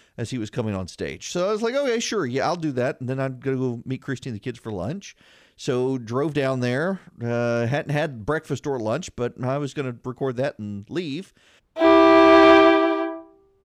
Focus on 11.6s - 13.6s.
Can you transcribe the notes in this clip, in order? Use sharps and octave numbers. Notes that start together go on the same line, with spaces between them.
E4 G4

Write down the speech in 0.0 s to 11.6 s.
as he was coming on stage. So I was like, okay, sure, yeah, I'll do that. And then I'm gonna go meet Christy and the kids for lunch. So drove down there. Uh, hadn't had breakfast or lunch, but I was gonna record that and leave.